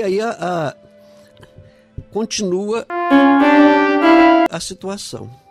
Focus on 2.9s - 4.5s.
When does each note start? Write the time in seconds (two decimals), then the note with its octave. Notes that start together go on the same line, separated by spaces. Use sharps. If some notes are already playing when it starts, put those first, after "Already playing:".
Already playing: F4
3.11 C#4
3.40 D4 G4
4.02 E4 F5